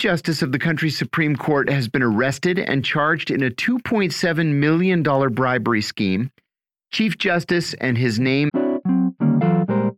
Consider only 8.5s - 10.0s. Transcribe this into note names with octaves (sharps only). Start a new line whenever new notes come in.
C4 D4 E4 F#4 C#5 D5
F#3 C4
D3 D#3 G3 A#3 C#4
E3 F#3 F4 A4 F5
A#2 G3 G#3 G4 A#4 C5